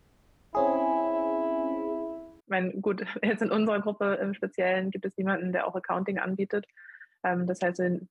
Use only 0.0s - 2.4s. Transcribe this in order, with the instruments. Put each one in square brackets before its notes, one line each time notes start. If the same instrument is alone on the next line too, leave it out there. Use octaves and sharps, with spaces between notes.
[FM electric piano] C4 C#4 G#4 [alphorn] E4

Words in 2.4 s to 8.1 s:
mein, gut, jetzt in unserer Gruppe im Speziellen gibt es niemanden, der auch Accounting anbietet. Ähm, das heißt, den